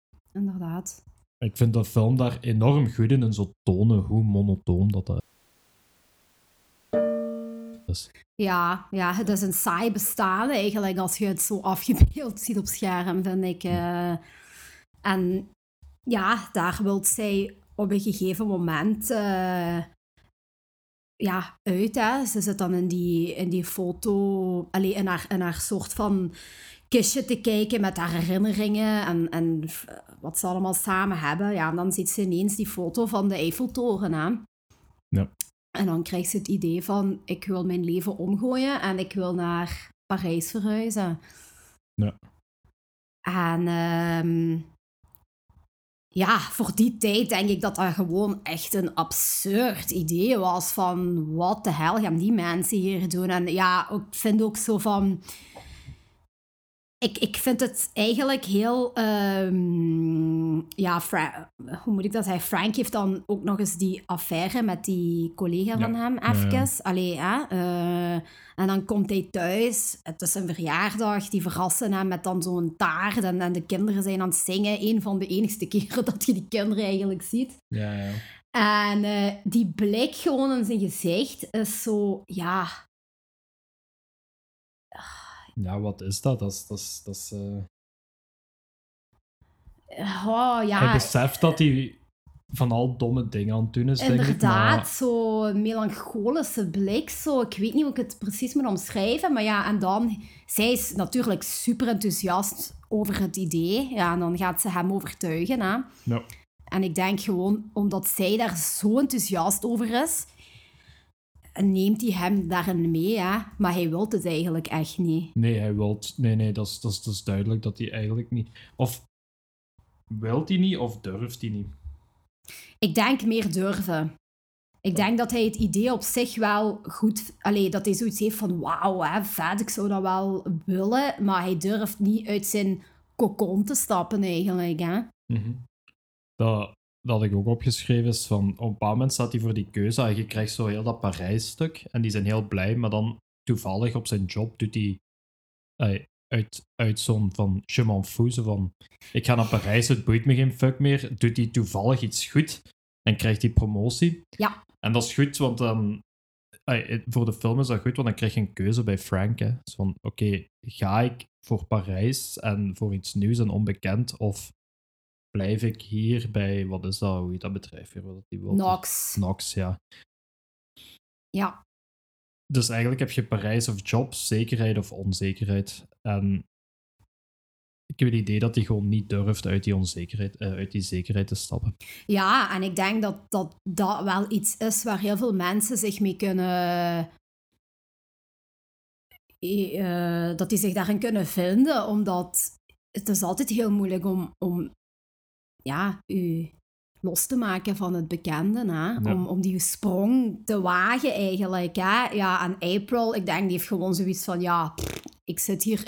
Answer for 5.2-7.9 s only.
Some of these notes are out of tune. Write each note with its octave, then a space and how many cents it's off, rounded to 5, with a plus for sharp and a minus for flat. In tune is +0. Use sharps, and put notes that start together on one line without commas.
A#3 -35 D5 +25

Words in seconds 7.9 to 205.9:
is. Ja, ja, het is een saai bestaan eigenlijk als je het zo afgebeeld ziet op scherm, vind ik. eh. en ja, daar wil zij op een gegeven moment eh, ja, uit. Hè. Ze zit dan in die, in die foto, allee, in, haar, in haar soort van kistje te kijken met haar herinneringen en, en wat ze allemaal samen hebben. Ja, en dan ziet ze ineens die foto van de Eiffeltoren aan. Ja. En dan krijgt ze het idee van, ik wil mijn leven omgooien en ik wil naar Parijs verhuizen. Ja. En ehm, ja, voor die tijd denk ik dat dat gewoon echt een absurd idee was van, wat de hel gaan die mensen hier doen? En ja, ik vind ook zo van... Ik, ik vind het eigenlijk heel... ehm, ja, Fra- hoe moet ik dat zeggen? Frank heeft dan ook nog eens die affaire met die collega van Ja. hem, even. ja. Allee, hè? eh, en dan komt hij thuis, het is een verjaardag, die verrassen hem met dan zo'n taart en, en de kinderen zijn aan het zingen. Een van de enigste keren dat je die kinderen eigenlijk ziet. Ja, ja. En eh, die blik gewoon in zijn gezicht is zo, ja, Ja, wat is dat? Dat is... Dat is, dat is eh, oh Hij ja, beseft dat hij van al domme dingen aan het doen is, denk ik. inderdaad, Maar zo'n melancholische blik, zo, ik weet niet hoe ik het precies moet omschrijven, maar ja, en dan, zij is natuurlijk super enthousiast over het idee, ja, en dan gaat ze hem overtuigen, hè. ja. En ik denk gewoon, omdat zij daar zo enthousiast over is, neemt hij hem daarin mee, hè. Maar hij wil het eigenlijk echt niet. Nee, hij wil... Nee, nee, dat is, dat, is, dat is duidelijk dat hij eigenlijk niet... Of wilt hij niet, of durft hij niet. Ik denk meer durven. Ik denk dat hij het idee op zich wel goed... Allee, dat hij zoiets heeft van... Wauw, hè, vet, ik zou dat wel willen. Maar hij durft niet uit zijn kokon te stappen eigenlijk, hè. Mhm. Dat, dat ik ook opgeschreven is van... Op een bepaald moment staat hij voor die keuze en je krijgt zo heel dat Parijs-stuk. En die zijn heel blij, maar dan toevallig op zijn job doet hij... eh, uit, uit zo'n van je m'en van ik ga naar Parijs, het boeit me geen fuck meer, doet hij toevallig iets goed en krijgt hij promotie. Ja. En dat is goed, want dan eh, voor de film is dat goed, want dan krijg je een keuze bij Frank. Hè. Dus van, oké, ga ik voor Parijs en voor iets nieuws en onbekend, of blijf ik hier bij, wat is dat, hoe heet dat bedrijf weer, wat die? Nox. Nox, ja. Ja. Dus eigenlijk heb je Parijs of job, zekerheid of onzekerheid. En ik heb het idee dat hij gewoon niet durft uit die onzekerheid, eh, uit die zekerheid te stappen. Ja, en ik denk dat, dat dat wel iets is waar heel veel mensen zich mee kunnen... eh, dat die zich daarin kunnen vinden, omdat het is altijd heel moeilijk om, om ja, u los te maken van het bekende, hè? Ja. Om, om die sprong te wagen eigenlijk. Hè? Ja, en April, ik denk, die heeft gewoon zoiets van, ja, pff, ik zit hier